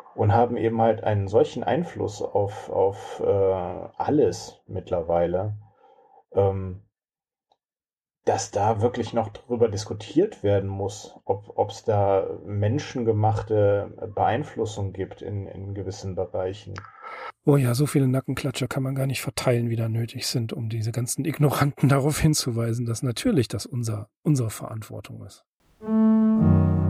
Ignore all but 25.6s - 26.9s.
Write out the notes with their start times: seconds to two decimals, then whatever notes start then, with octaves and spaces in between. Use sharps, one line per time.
25.83 A3
26.38 F#2 D#3